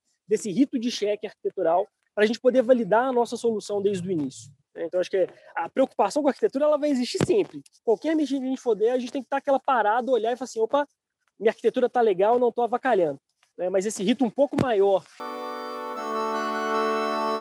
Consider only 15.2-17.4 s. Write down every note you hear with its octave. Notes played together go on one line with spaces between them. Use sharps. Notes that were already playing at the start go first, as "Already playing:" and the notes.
Already playing: B3 D4 F#4 A4 D6
A3 D4 F#4 A4 E6
E6
F#6
F#6
E6